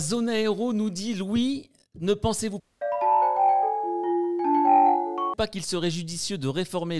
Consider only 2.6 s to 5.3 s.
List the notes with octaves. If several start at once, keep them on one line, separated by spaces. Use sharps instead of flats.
D5 F5
B5
F#4 A5
A#5
C5 G#5
G5
F#4
G#5
A4
F4
F4
F4
G#5
D4 A5
G#5
C#5 G5
F4 F#5
A4
C#6